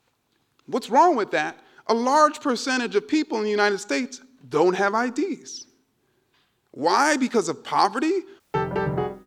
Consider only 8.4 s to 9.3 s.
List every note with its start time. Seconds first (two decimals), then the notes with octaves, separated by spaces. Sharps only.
8.54 F1 G4 A4
8.71 G3 G4 A4
8.86 F1
8.97 F#4 G#4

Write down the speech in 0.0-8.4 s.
What's wrong with that? A large percentage of people in the United States don't have IDs. Why? Because of poverty?